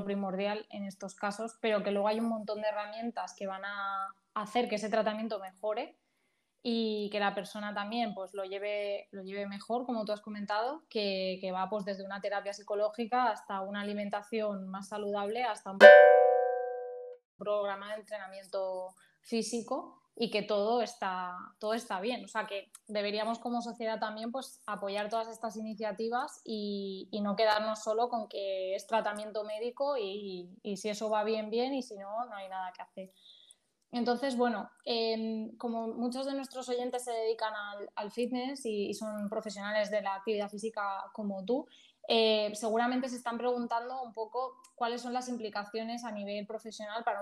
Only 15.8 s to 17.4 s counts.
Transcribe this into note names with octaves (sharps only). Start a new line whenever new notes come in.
B4 C5 D5 F#5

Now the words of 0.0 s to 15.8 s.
primordial en estos casos, pero que luego hay un montón de herramientas que van a hacer que ese tratamiento mejore y que la persona también pues, lo, lleve, lo lleve mejor, como tú has comentado, que, que va pues, desde una terapia psicológica hasta una alimentación más saludable, hasta un